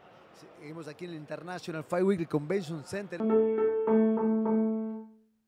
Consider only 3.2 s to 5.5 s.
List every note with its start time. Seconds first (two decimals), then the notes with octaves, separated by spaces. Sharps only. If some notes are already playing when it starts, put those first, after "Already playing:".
Already playing: A3
3.30 A4
3.58 A4
3.87 A3
4.17 A3
4.45 A3